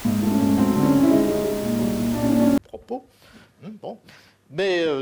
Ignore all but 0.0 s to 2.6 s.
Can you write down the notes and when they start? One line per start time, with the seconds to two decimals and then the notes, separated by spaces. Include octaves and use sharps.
0.05 G#2
0.23 A3
0.31 C#4
0.40 G#2
0.57 F#3 C4
0.75 D3
0.83 C#4
0.92 D3
1.03 E4
1.10 G#3 D#4
1.27 G#3
1.44 G#3
1.62 A#2
1.79 C2
1.96 A#2
2.14 A#2 D4
2.22 C#4
2.31 A#2 D4
2.40 C#4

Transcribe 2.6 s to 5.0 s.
propos. Bon. Mais euh,